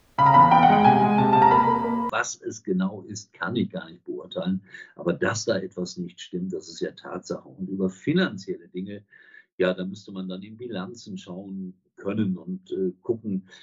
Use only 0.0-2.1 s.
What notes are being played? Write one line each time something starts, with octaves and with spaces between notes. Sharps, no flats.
C#3 B5
A#5
E2 B5
E2 G5
F#5
G#3 G5
C3 G#5
G#3
C3 A5
C3 A5
A#5
A#3 B5
A#3
A#3